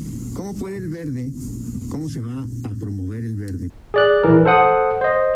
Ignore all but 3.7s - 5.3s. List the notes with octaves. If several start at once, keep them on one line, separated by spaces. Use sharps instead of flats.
G#4 D5 F#6
A#1 E3 A#4
A4 C5 F#5 D#6
C5 D#5